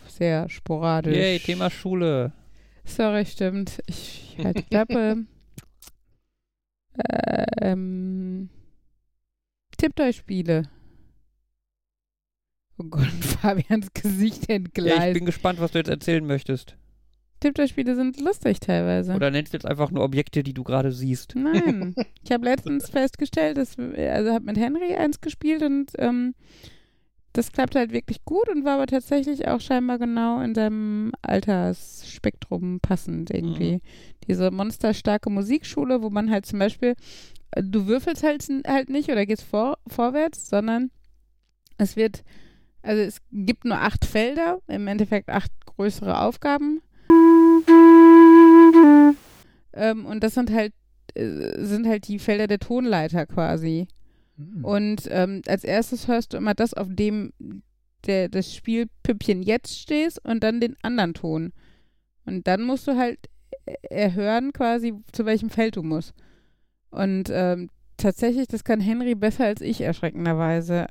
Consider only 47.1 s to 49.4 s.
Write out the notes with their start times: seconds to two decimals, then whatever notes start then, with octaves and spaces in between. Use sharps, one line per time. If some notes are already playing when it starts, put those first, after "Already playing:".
Already playing: E4
47.68 E4
48.73 E4
48.83 D4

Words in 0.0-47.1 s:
Sehr sporadisch. Yay, Thema Schule. Sorry, stimmt. Ich halte die Klappe. ähm, Tipptoy-Spiele. Oh Gott, Fabians Gesicht Ja, ich entgleist. bin gespannt, was du jetzt erzählen möchtest. Tipptoy-Spiele sind lustig teilweise. Oder nennst du jetzt einfach nur Objekte, die du gerade siehst? Nein. Ich habe letztens festgestellt, dass, also habe mit Henry eins gespielt und ähm, das klappt halt wirklich gut und war aber tatsächlich auch scheinbar genau in seinem Altersspektrum passend irgendwie. Diese monsterstarke Musikschule, wo man halt zum Beispiel, du würfelst halt, halt nicht oder gehst vor, vorwärts, sondern es wird, also es gibt nur acht Felder, im Endeffekt acht größere Aufgaben